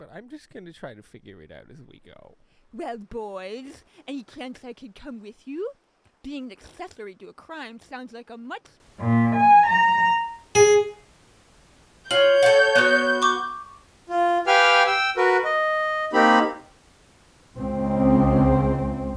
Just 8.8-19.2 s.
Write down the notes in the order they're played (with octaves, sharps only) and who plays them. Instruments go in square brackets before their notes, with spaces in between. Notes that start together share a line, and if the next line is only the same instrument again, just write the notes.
[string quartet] A#2
G#5
A#5
[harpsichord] G#4
[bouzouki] F4 [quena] C#5 [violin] G6 [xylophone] F#7
[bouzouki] A4 F#5
B3 F#4
[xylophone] C#6 D6
[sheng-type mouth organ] F4
G4 B4 F5 G5 G#5 F6
G5 E6
F#4 A#4 B4
D#5
A#3 C4 D#4 G4 B5
[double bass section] C#2 C4